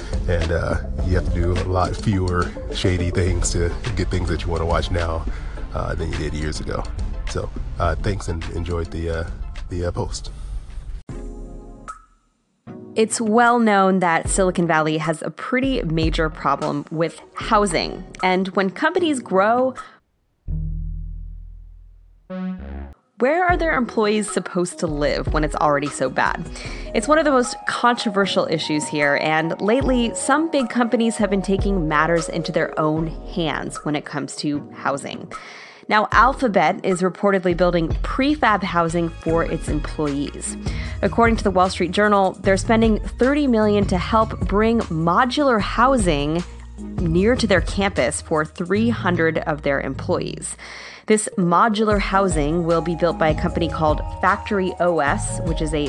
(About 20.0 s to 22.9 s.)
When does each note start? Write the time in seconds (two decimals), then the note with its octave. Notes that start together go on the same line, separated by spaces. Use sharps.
20.48 E1 D#3
22.30 F#3
22.59 C#2